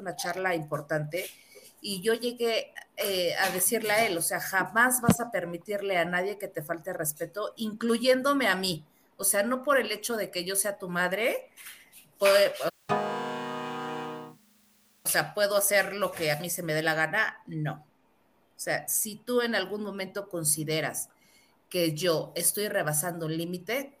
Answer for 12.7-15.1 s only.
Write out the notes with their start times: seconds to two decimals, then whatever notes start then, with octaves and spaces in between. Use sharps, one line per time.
12.89 B2 D#3 G#3 A#3 B3